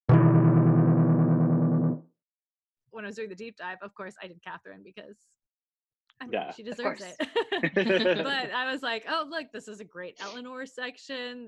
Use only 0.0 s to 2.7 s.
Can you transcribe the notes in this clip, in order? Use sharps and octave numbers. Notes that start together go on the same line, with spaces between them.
B2 D#3 E3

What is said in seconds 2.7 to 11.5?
when i was doing the deep dive of course i did catherine because I mean, yeah, she deserves it. but I was like, oh, look, this is a great Eleanor section.